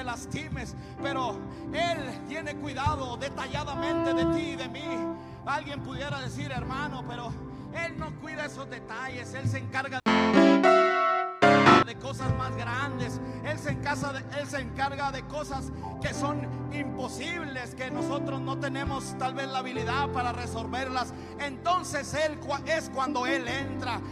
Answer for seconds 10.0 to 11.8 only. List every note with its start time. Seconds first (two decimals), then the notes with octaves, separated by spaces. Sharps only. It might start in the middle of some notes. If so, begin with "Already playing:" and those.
10.06 F2 A3
10.33 G3 C#4 E4
10.63 F#4 E5 F5 E6
11.42 G#2 C#3 D5 F5
11.66 D2 G2 B2 F4 E6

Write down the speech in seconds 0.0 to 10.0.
lastimes. Pero Él tiene cuidado detalladamente de ti y de mí. Alguien pudiera decir, hermano, pero Él no cuida esos detalles, Él se encarga